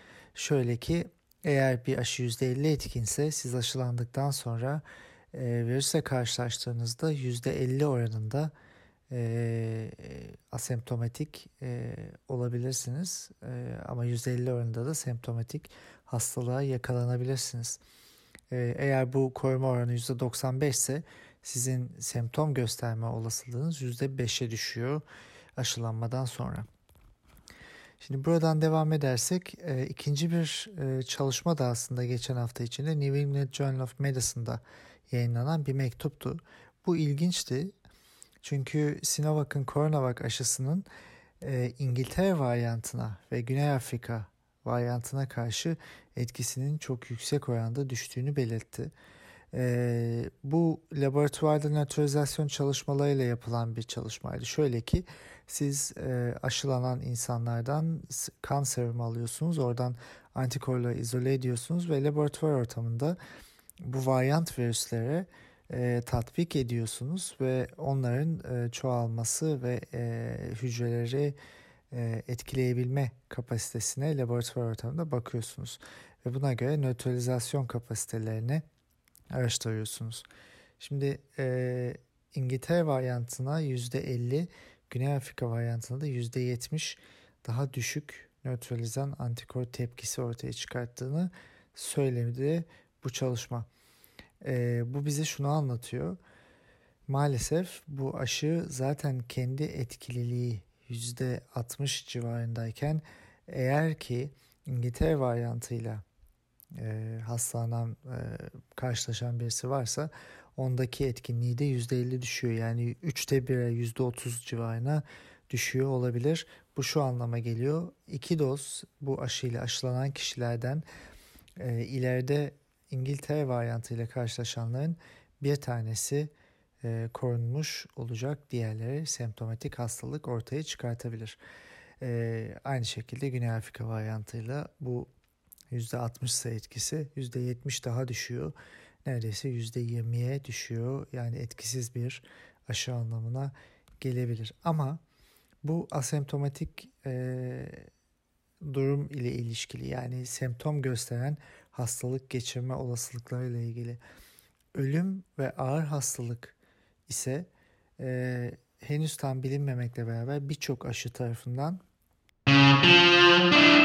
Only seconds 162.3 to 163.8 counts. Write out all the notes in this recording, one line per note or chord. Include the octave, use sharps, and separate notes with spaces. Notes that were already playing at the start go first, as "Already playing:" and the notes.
C#3
F3
D4 E4